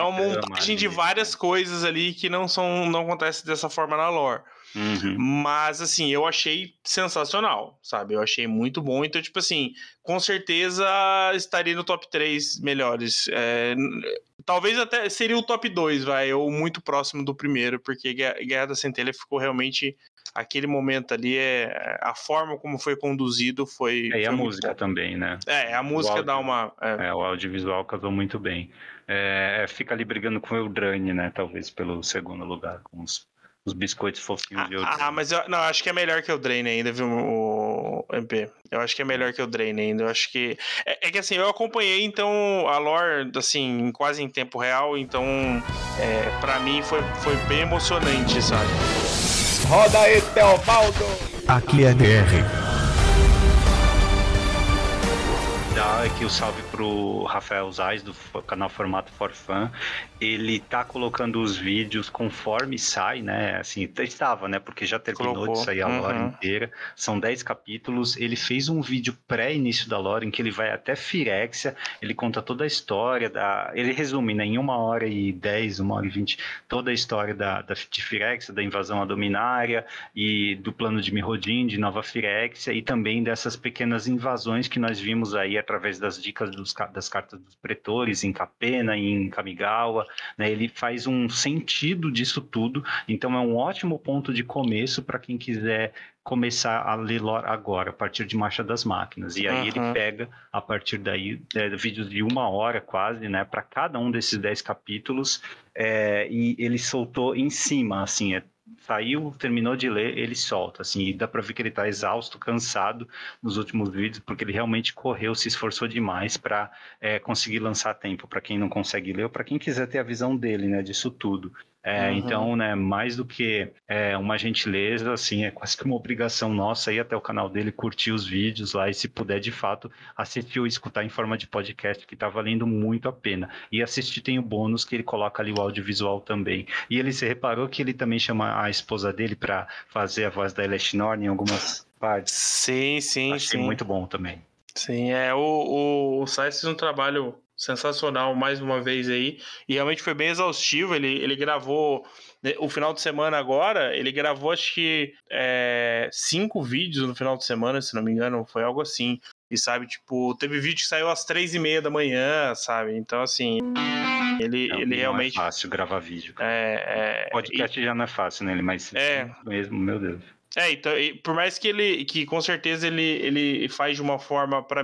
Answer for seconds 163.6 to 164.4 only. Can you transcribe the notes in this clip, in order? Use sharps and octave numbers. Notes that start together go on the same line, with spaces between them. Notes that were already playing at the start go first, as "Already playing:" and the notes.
Already playing: B3
D3
C4
B3